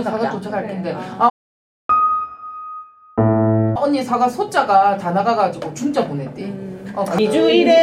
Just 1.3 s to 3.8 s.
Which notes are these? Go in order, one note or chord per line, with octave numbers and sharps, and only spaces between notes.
D#6
A2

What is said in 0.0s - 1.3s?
사과 사과 도착할 텐데 아